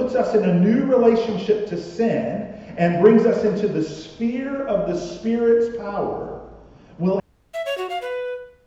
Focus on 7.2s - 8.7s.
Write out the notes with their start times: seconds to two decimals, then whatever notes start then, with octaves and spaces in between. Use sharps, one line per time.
7.54 E5
7.66 C#5
7.78 F#4
7.90 F5
8.02 B4